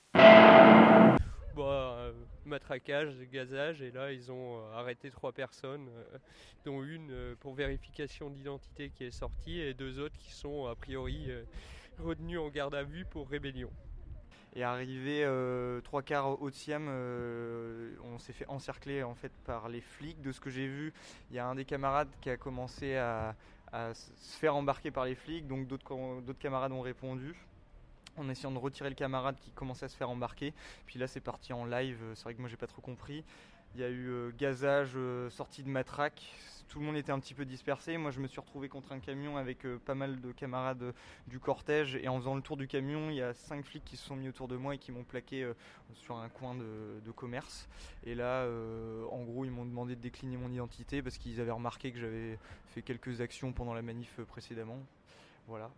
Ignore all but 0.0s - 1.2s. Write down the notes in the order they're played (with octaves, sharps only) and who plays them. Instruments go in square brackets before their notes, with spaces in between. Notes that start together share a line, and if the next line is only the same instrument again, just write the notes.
[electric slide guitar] F#2 A2 C3 E5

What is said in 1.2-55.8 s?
bah, matraquage, gazage. Et là, ils ont arrêté trois personnes, dont une pour vérification d'identité qui est sortie et deux autres qui sont a priori retenues en garde à vue pour rébellion. Et arrivé euh, trois quarts au Siam, euh, on s'est fait encercler en fait par les flics. De ce que j'ai vu, il y a un des camarades qui a commencé à, se faire embarquer par les flics, donc d'autres camarades ont répondu en essayant de retirer le camarade qui commençait à se faire embarquer. Puis là, c'est parti en live. C'est vrai que moi, j'ai pas trop compris. Il y a eu euh, gazage, sortie de matraque tout le monde était un petit peu dispersé. Moi, je me suis retrouvé contre un camion avec euh, pas mal de camarades euh, du cortège. Et en faisant le tour du camion, il y a cinq flics qui se sont mis autour de moi et qui m'ont plaqué euh, sur un coin de, commerce. Et là, en gros, ils m'ont demandé de décliner mon identité parce qu'ils avaient remarqué que j'avais fait quelques actions pendant la manif précédemment. Voilà.